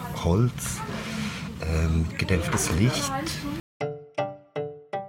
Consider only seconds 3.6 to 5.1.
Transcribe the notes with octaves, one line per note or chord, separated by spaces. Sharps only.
D3 F5
G3 D4 F5
D3
G3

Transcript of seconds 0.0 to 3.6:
Holz, ähm, gedämpftes Licht.